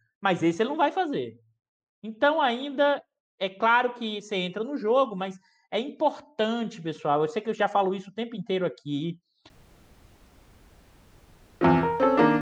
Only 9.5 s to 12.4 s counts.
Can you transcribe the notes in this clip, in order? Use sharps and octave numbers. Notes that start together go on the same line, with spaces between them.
E2 C3 F3
A#4
C4 C#4 A4
D#3 A#3 D4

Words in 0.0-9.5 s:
mas esse ele não vai fazer. Então, ainda é claro que você entra no jogo, mas é importante, pessoal. Eu sei que eu já falo isso o tempo inteiro aqui.